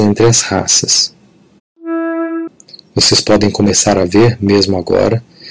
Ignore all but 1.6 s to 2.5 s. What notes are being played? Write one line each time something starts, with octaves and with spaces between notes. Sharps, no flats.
E4